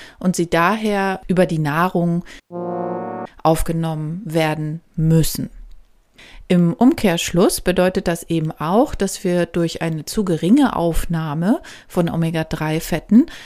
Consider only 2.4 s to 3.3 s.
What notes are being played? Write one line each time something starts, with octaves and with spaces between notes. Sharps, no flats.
A2 F3 F#3 A#3 D4